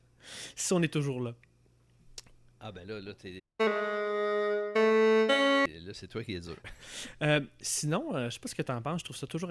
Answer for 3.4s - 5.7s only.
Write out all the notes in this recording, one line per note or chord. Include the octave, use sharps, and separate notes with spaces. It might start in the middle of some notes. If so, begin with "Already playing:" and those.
A3
G#3
A3
C#4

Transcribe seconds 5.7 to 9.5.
c'est toi qui es dur. Euh, sinon, euh, je sais pas ce que tu en penses, je trouve ça toujours